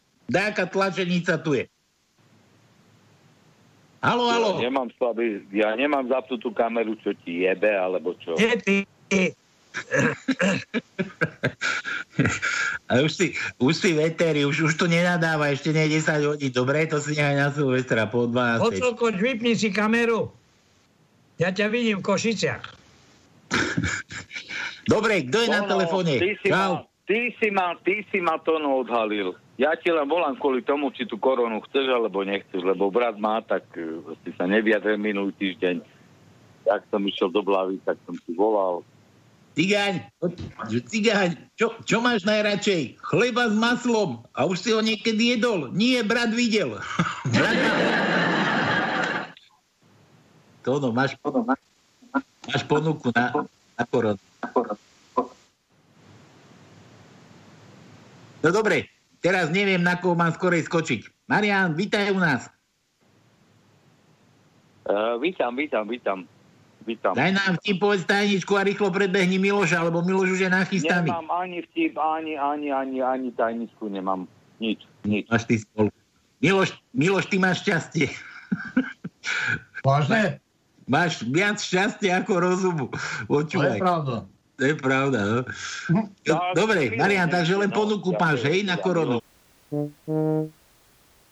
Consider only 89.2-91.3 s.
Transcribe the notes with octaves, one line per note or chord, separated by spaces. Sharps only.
D3
D#3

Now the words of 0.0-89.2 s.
Daj, aká tlačenica tu je. Halo, halo. Ja nemám slabý, ja nemám zapnutú kameru, čo ti jebe, alebo čo. Nie, ty. A už si, už si vetéri, už, už to nenadáva, ešte nie 10 hodín. Dobre, to si nechaj na Silvestra po 12. Ocokoč, vypni si kameru. Ja ťa vidím v Košiciach. Dobre, kto je na No, no, telefóne? Ty si, Čau. ma, ty, si ma, ty si ma to no odhalil. Ja ti len volám kvôli tomu, či tú koronu chceš alebo nechceš, lebo brat má, tak uh, si sa neviadril minulý týždeň. Tak som išiel do Blavy, tak som si volal. Cigáň, cigáň, čo, čo máš najradšej? Chleba s maslom. A už si ho niekedy jedol? Nie, brat videl. brat má... To no, máš, máš ponuku na, na koronu. No dobre, teraz neviem, na koho mám skorej skočiť. Marian, vítaj u nás. Uh, vítam, vítam, vítam. Vítam. Daj nám vtip, povedz tajničku a rýchlo predbehni Miloša, lebo Miloš už je nachystaný. Nemám ani vtip, ani, ani, ani, ani tajničku, nemám nič, nič. Máš ty spolu. Miloš, Miloš, ty máš šťastie. Vážne? Máš viac šťastia ako rozumu. To Počúvaj. je pravda. To je pravda, no. Dobre, Marian, takže len ponuku máš, hej, na koronu.